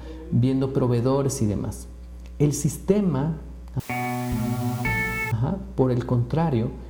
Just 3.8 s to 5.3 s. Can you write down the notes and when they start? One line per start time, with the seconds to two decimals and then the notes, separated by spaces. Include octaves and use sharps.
3.90 B2
4.31 A2
4.85 A#1 F#3 A4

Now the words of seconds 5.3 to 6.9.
por el contrario,